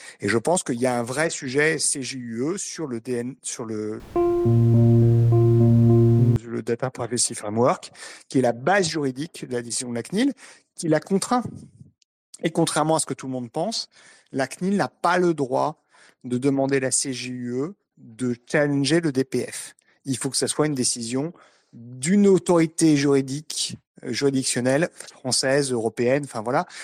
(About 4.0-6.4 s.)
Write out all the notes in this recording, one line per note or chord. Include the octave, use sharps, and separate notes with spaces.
F4
A#2
A#2
A#3
F4
A#2
F4
C3